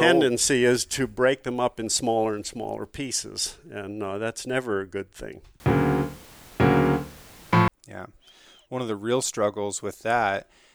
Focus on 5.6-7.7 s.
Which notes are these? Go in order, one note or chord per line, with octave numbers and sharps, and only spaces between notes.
D2 C#3 F#3 A#3
D2 C#3 F#3 A#3
A2 F3